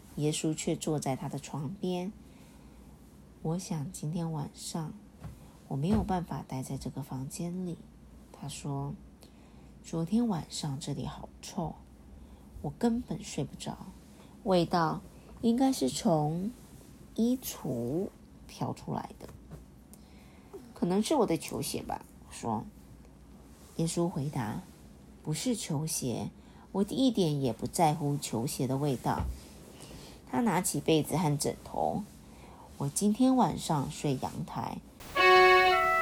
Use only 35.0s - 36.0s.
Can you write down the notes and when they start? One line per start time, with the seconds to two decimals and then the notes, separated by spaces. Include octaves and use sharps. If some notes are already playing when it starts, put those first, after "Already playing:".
35.16 F#4 C#5
35.72 E5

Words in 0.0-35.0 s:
耶稣却坐在他的床边。我想，今天晚上我没有办法待在这个房间里。他说：“昨天晚上这里好臭，我根本睡不着。味道应该是从衣橱飘出来的，可能是我的球鞋吧。”我说。耶稣回答：“不是球鞋。”我一点也不在乎球鞋的味道。他拿起被子和枕头。我今天晚上睡阳台。